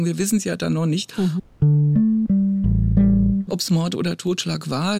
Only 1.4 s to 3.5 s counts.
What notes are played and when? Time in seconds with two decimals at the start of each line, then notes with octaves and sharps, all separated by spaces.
1.62 D3
1.96 A3
2.29 G3
2.64 A1
2.97 G3